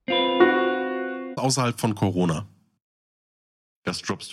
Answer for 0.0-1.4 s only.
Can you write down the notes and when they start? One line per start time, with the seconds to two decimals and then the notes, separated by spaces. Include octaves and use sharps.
0.08 C4 F4 B4
0.40 F#4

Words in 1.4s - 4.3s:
außerhalb von Corona. Das droppst